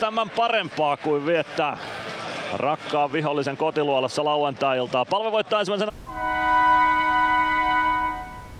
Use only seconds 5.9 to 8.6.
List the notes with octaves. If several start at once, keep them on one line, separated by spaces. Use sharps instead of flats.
D#4 F#5 B5